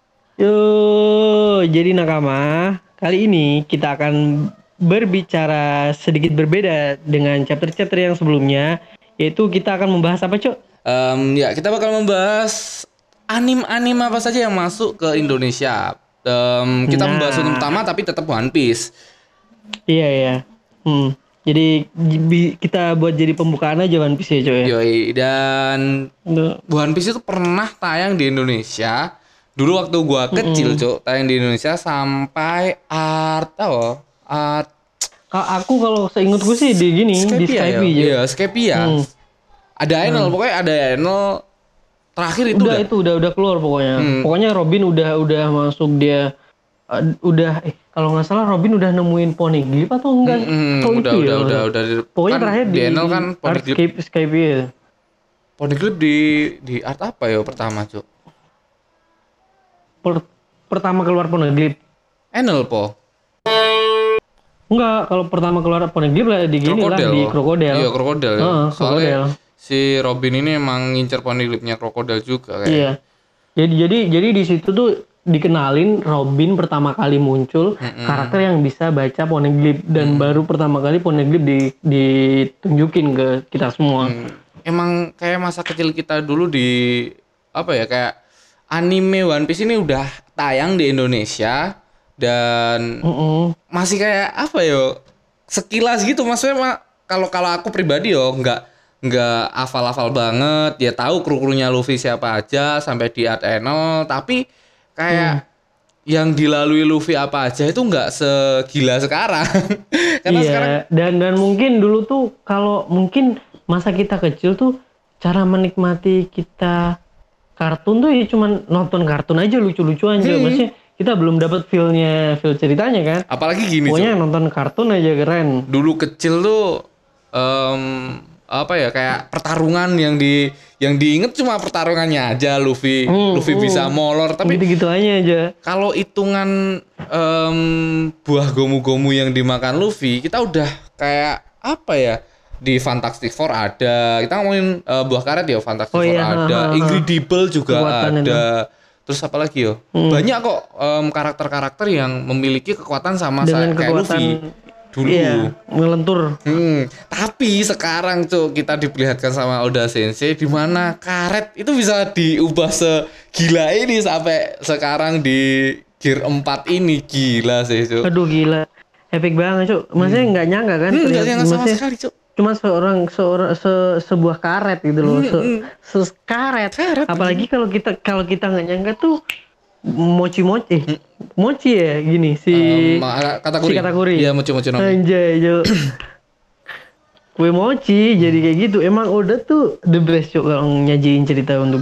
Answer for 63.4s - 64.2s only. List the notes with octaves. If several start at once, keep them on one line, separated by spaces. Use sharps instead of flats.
A3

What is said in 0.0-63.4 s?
Yo, jadi nakama, kali ini kita akan berbicara sedikit berbeda dengan chapter-chapter yang sebelumnya, yaitu kita akan membahas apa, Cok? Em, ya kita bakal membahas anim-anim apa saja yang masuk ke Indonesia. Em, kita Nah. membahas film utama tapi tetap One Piece. Iya, iya. Hmm. Jadi kita buat jadi pembukaan aja One Piece ya, Cok ya. Yoi dan Tuh. One Piece itu pernah tayang di Indonesia. Dulu waktu gua kecil, Cok, tayang di Indonesia sampai art apa? Art Aku kalau seingatku sih di gini, di Skypia ya? Skype aja. Iya, Skypia. Hmm. Ada Enel, pokoknya ada Enel. Terakhir itu udah udah. itu udah udah keluar pokoknya. Hmm. Pokoknya Robin udah udah masuk dia uh, udah eh kalau nggak salah Robin udah nemuin Poneglyph atau enggak? Hmm, Atau udah, itu udah, ya? udah, udah, di- Pokoknya kan terakhir di Enel kan Poneglyph, Skype Skype ya. Poneglyph di di art apa ya pertama, Cuk? Per- pertama keluar Poneglyph. Enel po.